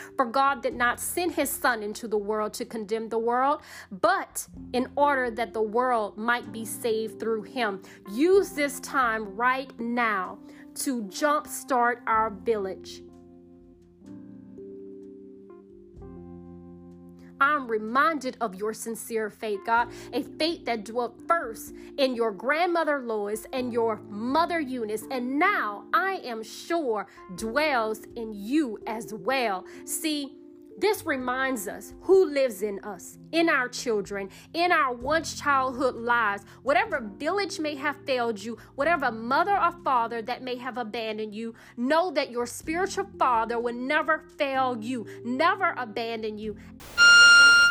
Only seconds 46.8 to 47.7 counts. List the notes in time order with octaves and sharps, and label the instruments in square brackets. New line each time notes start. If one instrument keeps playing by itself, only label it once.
[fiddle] F6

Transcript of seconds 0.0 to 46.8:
For God did not send his Son into the world to condemn the world, but in order that the world might be saved through him. Use this time right now to jumpstart our village. I'm reminded of your sincere faith, God, a faith that dwelt first in your grandmother Lois and your mother Eunice, and now I am sure dwells in you as well. See, this reminds us who lives in us, in our children, in our once childhood lives. Whatever village may have failed you, whatever mother or father that may have abandoned you, know that your spiritual father will never fail you, never abandon you.